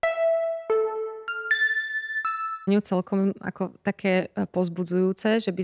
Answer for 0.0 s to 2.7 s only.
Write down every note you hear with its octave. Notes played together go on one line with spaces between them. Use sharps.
E5
A4
F6
A6
E6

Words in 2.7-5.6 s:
ňu celkom ako také e, pozbudzujúce, že by